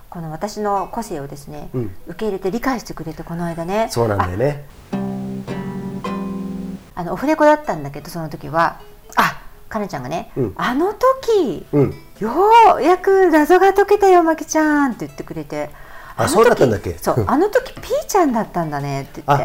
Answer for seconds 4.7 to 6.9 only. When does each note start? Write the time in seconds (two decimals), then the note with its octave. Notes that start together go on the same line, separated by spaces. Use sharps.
4.93 C2 G3
5.48 A#2 C#3 F#3 G3
6.04 F2 A#2 G3 B4 C6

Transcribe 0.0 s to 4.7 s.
この私の個性をですね、うん。受け入れて理解してくれてこの間ねそうなんだよね。